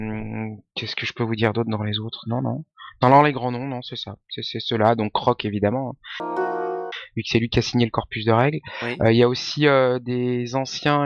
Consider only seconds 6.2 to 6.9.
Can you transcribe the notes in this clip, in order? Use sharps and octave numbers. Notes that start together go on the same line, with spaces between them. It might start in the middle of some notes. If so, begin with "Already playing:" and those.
Already playing: F3 A#3 D#4
F#4